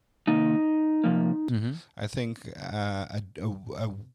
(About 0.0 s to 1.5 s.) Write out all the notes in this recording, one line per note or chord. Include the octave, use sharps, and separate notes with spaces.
C3 D#3 A#3 D#4
C3 F3 A#3